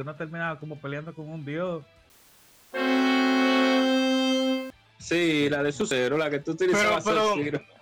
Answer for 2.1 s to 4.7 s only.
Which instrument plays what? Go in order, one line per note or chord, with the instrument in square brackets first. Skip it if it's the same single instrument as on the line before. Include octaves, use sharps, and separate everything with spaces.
[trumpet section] A3 C#4 F#4 [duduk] C4 [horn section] C5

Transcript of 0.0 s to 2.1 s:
uno terminaba como peleando con un dios.